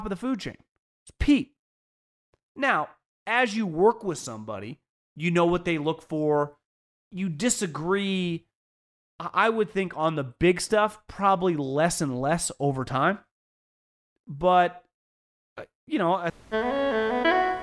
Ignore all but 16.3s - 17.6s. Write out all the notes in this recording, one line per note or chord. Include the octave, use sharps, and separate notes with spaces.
A3
B3
C#4
A3
B3
E4
F#4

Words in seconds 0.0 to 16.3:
of the food chain? It's Pete. Now, as you work with somebody, you know what they look for. You disagree, I would think, on the big stuff, probably less and less over time. But, uh, you know, I